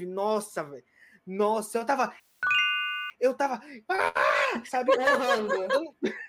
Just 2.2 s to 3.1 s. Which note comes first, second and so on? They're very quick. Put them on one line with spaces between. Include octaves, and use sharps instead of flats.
F#6 D6 D#7 F7 C7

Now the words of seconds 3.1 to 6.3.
Eu tava. Ah! Sabe? Urrando.